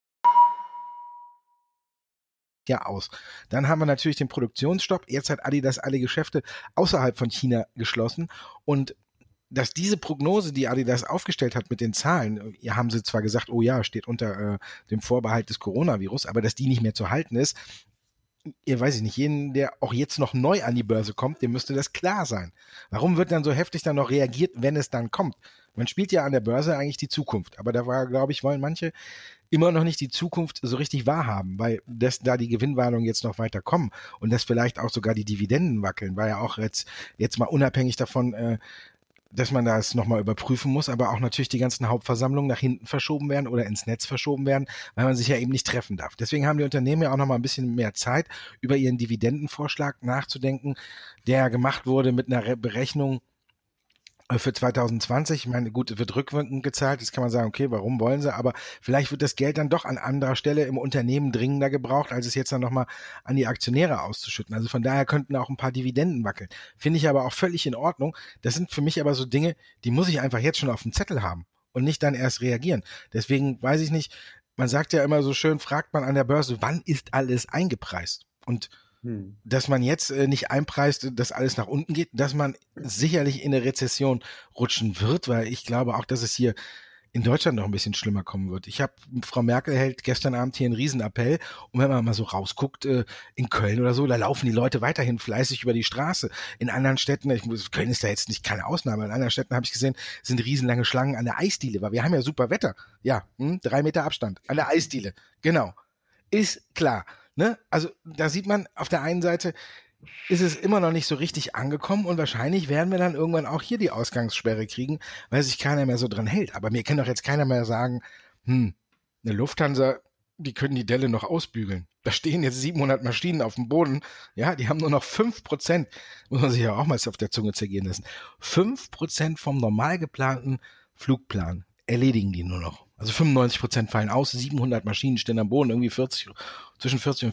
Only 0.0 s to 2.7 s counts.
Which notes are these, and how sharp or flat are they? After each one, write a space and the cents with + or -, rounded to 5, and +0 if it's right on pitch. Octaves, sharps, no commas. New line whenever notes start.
B5 -40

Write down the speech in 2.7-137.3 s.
Jahr aus. Dann haben wir natürlich den Produktionsstopp. Jetzt hat Adidas alle Geschäfte außerhalb von China geschlossen und dass diese Prognose, die Adidas aufgestellt hat mit den Zahlen, ja, haben sie zwar gesagt, oh ja, steht unter äh, dem Vorbehalt des Coronavirus, aber dass die nicht mehr zu halten ist, ihr weiß ich nicht, jeden, der auch jetzt noch neu an die Börse kommt, dem müsste das klar sein. Warum wird dann so heftig dann noch reagiert, wenn es dann kommt? Man spielt ja an der Börse eigentlich die Zukunft, aber da war, glaube ich, wollen manche immer noch nicht die Zukunft so richtig wahrhaben, weil das, da die Gewinnwarnungen jetzt noch weiter kommen und dass vielleicht auch sogar die Dividenden wackeln, war ja auch jetzt, jetzt mal unabhängig davon, äh, dass man das nochmal überprüfen muss, aber auch natürlich die ganzen Hauptversammlungen nach hinten verschoben werden oder ins Netz verschoben werden, weil man sich ja eben nicht treffen darf. Deswegen haben die Unternehmen ja auch nochmal ein bisschen mehr Zeit, über ihren Dividendenvorschlag nachzudenken, der gemacht wurde mit einer Berechnung für 2020, ich meine, gut, wird rückwirkend gezahlt, jetzt kann man sagen, okay, warum wollen sie, aber vielleicht wird das Geld dann doch an anderer Stelle im Unternehmen dringender gebraucht, als es jetzt dann nochmal an die Aktionäre auszuschütten. Also von daher könnten auch ein paar Dividenden wackeln. Finde ich aber auch völlig in Ordnung. Das sind für mich aber so Dinge, die muss ich einfach jetzt schon auf dem Zettel haben und nicht dann erst reagieren. Deswegen weiß ich nicht, man sagt ja immer so schön, fragt man an der Börse, wann ist alles eingepreist? Und hm. Dass man jetzt äh, nicht einpreist, dass alles nach unten geht, dass man sicherlich in eine Rezession rutschen wird, weil ich glaube auch, dass es hier in Deutschland noch ein bisschen schlimmer kommen wird. Ich habe Frau Merkel hält gestern Abend hier einen Riesenappell und wenn man mal so rausguckt äh, in Köln oder so, da laufen die Leute weiterhin fleißig über die Straße. In anderen Städten, ich muss, Köln ist da jetzt nicht keine Ausnahme, in anderen Städten habe ich gesehen, sind riesenlange Schlangen an der Eisdiele, weil wir haben ja super Wetter. Ja, hm, drei Meter Abstand an der Eisdiele. Genau, ist klar. Ne? Also da sieht man auf der einen Seite, ist es immer noch nicht so richtig angekommen und wahrscheinlich werden wir dann irgendwann auch hier die Ausgangssperre kriegen, weil sich keiner mehr so dran hält. Aber mir kann doch jetzt keiner mehr sagen, hm, eine Lufthansa, die können die Delle noch ausbügeln. Da stehen jetzt 700 Maschinen auf dem Boden, ja, die haben nur noch fünf Prozent, muss man sich ja auch mal auf der Zunge zergehen lassen, fünf Prozent vom normal geplanten Flugplan erledigen die nur noch. Also 95 Prozent fallen aus, 700 Maschinen stehen am Boden, irgendwie 40, zwischen 40 und